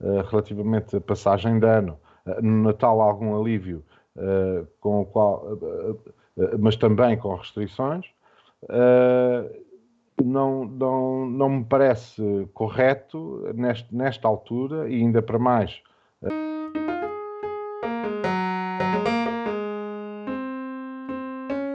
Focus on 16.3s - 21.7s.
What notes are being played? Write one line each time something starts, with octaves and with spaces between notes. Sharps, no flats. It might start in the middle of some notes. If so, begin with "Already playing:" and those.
Already playing: D#4
D#4
F4
G#4
G#4
A#3
G#3
F#3
F#3
G#3
A#3
A#3
G#3
C4
C4
C#4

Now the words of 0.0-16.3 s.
relativamente à passagem de ano, no Natal algum alívio, com o qual, mas também com restrições, não, não, não me parece correto neste, nesta altura e ainda para mais